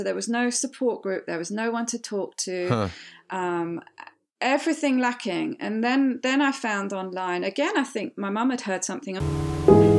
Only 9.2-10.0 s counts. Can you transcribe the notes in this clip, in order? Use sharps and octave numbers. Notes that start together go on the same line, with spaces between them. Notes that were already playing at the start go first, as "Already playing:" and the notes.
Already playing: E2 D3
G#2 E3 G#4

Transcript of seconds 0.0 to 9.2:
there was no support group. There was no one to talk to Huh. um, everything lacking. And then then I found online again. I think my mum had heard something